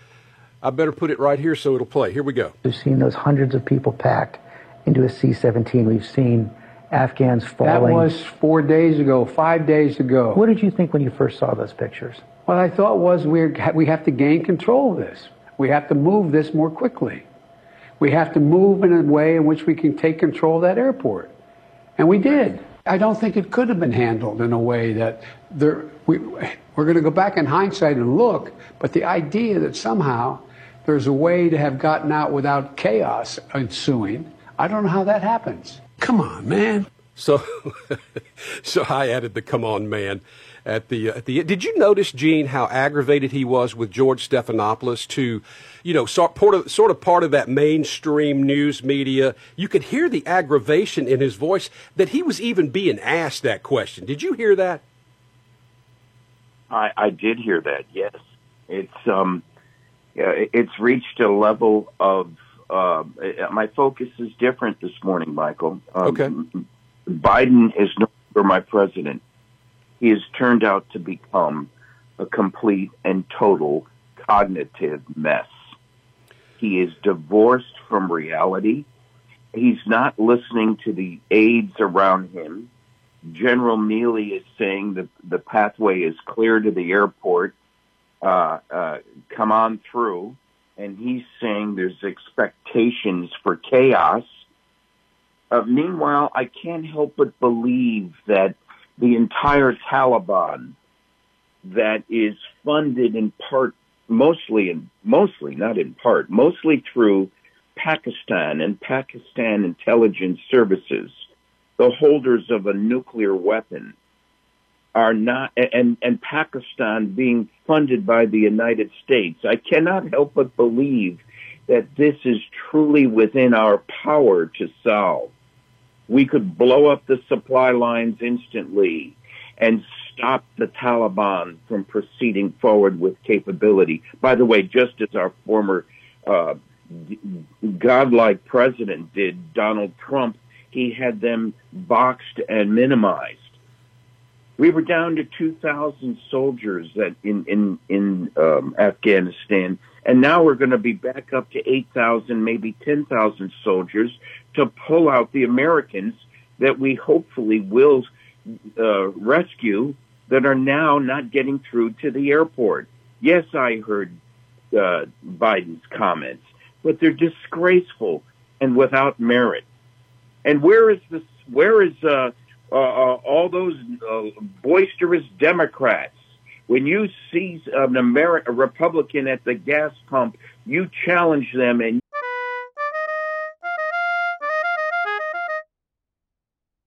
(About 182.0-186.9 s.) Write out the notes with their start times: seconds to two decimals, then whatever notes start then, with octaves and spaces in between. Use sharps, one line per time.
182.14 D5
182.22 B4
182.78 D5
182.93 D#5
183.07 D#5
183.64 F5
183.78 D#5
183.92 F5
184.42 D5
184.49 D#5
184.63 F5
184.77 D#5
184.91 F5
185.06 G#4
185.19 D#5
185.34 F5
185.48 D#5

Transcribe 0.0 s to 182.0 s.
I better put it right here so it'll play. Here we go. We've seen those hundreds of people packed into a C 17. We've seen Afghans falling. That was four days ago, five days ago. What did you think when you first saw those pictures? What I thought was we we have to gain control of this. We have to move this more quickly. We have to move in a way in which we can take control of that airport. And we did. I don't think it could have been handled in a way that there, we, we're going to go back in hindsight and look, but the idea that somehow there's a way to have gotten out without chaos ensuing, I don't know how that happens. Come on, man. So, so I added the "come on, man." at the at the. Did you notice, Gene, how aggravated he was with George Stephanopoulos to, you know, sort of sort of part of that mainstream news media? You could hear the aggravation in his voice that he was even being asked that question. Did you hear that? I, I did hear that. Yes, it's um, yeah, it's reached a level of. Uh, my focus is different this morning, Michael. Um, okay. Biden is no longer my president he has turned out to become a complete and total cognitive mess. He is divorced from reality. He's not listening to the aides around him. General Milley is saying that the pathway is clear to the airport. Uh, uh, come on through. And he's saying there's expectations for chaos. Uh, meanwhile, I can't help but believe that the entire Taliban that is funded in part, mostly in, mostly, not in part, mostly through Pakistan and Pakistan intelligence services, the holders of a nuclear weapon are not, and, and Pakistan being funded by the United States. I cannot help but believe that this is truly within our power to solve we could blow up the supply lines instantly and stop the Taliban from proceeding forward with capability. By the way, just as our former uh, godlike president did, Donald Trump, he had them boxed and minimized. We were down to 2,000 soldiers that in in in um, Afghanistan, and now we're going to be back up to 8,000, maybe 10,000 soldiers to pull out the Americans that we hopefully will uh, rescue that are now not getting through to the airport. Yes, I heard uh, Biden's comments, but they're disgraceful and without merit. And where is this? Where is uh, uh, uh all those uh, boisterous Democrats? When you see an Ameri- a Republican at the gas pump, you challenge them and